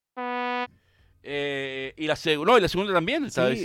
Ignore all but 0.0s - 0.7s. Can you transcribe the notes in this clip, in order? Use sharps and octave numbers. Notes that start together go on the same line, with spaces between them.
B3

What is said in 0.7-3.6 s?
Eh, y la segunda, no, y la segunda también, Sí, ¿sabes?